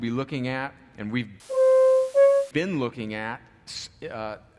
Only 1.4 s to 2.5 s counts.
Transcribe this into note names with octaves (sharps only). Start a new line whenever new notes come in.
C5
C#5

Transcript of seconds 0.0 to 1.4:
be looking at, and we've